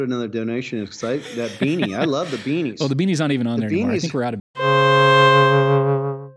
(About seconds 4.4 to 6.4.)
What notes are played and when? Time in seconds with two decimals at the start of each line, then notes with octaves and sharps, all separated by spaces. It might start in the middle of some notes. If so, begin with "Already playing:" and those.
4.58 C#3 C5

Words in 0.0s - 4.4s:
another donation because I that beanie. I love the beanies. Oh, the beanie's not even on The there anymore. I think we're out of